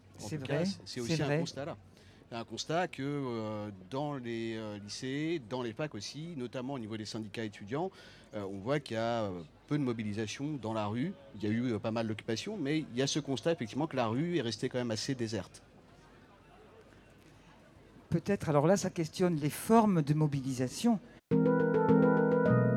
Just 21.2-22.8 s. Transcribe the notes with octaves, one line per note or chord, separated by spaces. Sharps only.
E3 G#3 C4 A#4
B4
A#4
A4
E3 G#3 C4 A#4
B4
A#4
B4
B2 F#3 A3 D#5